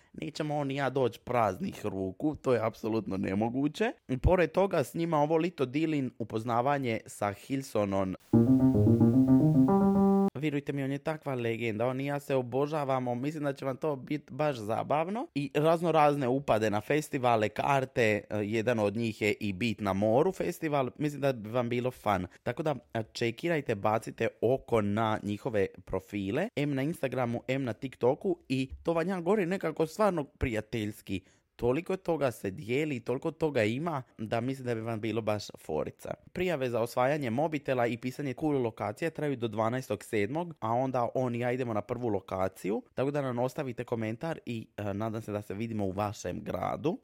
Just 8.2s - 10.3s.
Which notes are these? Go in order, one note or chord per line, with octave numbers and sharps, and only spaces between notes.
A#2
C3
C3
G#2
A#2
A#2
C3
C3
D#3
C3
G3
G3
G3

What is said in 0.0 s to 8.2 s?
Nećemo on i ja doći praznih ruku, to je apsolutno nemoguće. I pored toga s njima ovo lito dilin upoznavanje sa Hilsonom.